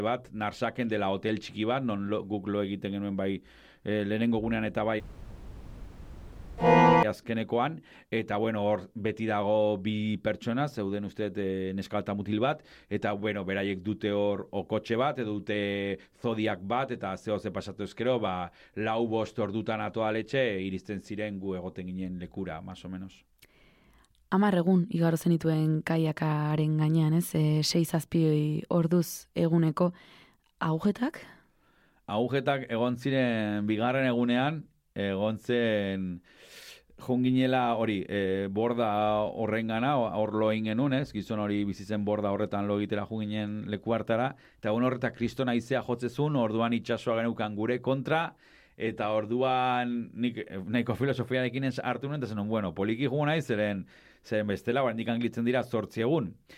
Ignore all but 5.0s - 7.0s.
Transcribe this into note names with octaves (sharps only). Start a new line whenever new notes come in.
B2 E3 F3 A#3 B4